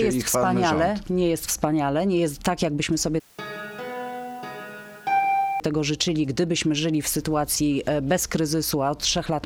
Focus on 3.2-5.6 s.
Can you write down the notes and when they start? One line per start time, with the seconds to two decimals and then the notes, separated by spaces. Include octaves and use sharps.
3.39 G#3
3.79 B3
4.43 G#3
5.07 G5